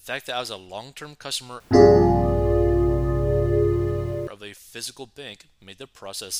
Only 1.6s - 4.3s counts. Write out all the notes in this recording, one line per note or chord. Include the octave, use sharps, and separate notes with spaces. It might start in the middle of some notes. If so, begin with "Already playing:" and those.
A#1 G2 C3 F4 G#4 D5